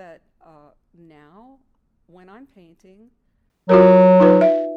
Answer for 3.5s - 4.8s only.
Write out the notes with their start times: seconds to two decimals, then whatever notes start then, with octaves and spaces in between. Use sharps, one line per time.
3.69 F#3 F4 F#4 A#4
4.20 D#4 F4 B4
4.41 E5